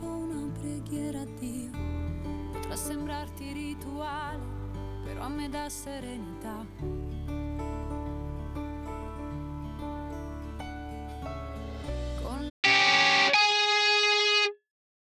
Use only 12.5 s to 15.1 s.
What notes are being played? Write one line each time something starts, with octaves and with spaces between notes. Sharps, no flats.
C#4 G4
G#4 G#5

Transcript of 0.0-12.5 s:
una preghiera a Dio. Potrà sembrarti rituale, però a me dà serenità. Con